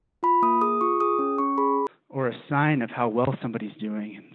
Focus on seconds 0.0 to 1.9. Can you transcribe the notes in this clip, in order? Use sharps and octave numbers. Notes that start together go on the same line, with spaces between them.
F4 B5
A#3 D#6
G#4 D#6
F4 C#6
G#4 D#6
C#4
C#4 C#6
G#4 B5